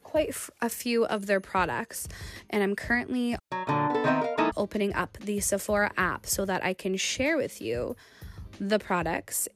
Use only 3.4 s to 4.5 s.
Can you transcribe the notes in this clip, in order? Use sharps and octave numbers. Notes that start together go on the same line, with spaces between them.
F#3
A#2 D3 F#3
B3 A4
D#3 B3 C4 D#4 D#5 E5
A#4 F5
F3 G#3 A#3 D#4 E4 A4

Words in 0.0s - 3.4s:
quite a few of their products and I'm currently